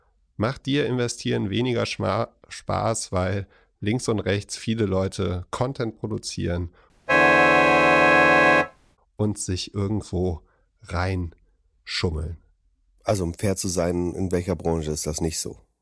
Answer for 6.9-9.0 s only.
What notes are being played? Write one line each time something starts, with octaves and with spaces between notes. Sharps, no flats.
E2 D3 C5 C#5 E5 G#5